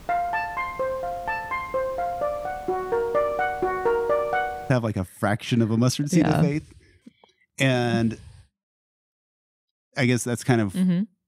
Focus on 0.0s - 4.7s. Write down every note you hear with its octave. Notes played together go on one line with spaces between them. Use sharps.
F5
A5
C6
C5
F5
A5
C6
C5
F5
D5
F#5
F#4
A#4
D5
F#5
F#4
A#4
D5
F#5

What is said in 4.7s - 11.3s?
have like a fraction of a mustard seed Yeah. of faith. And I guess that's kind of hmm